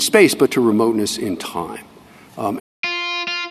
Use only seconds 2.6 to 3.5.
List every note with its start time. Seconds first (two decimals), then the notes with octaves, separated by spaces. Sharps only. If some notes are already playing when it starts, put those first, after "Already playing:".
2.84 F4
3.28 F4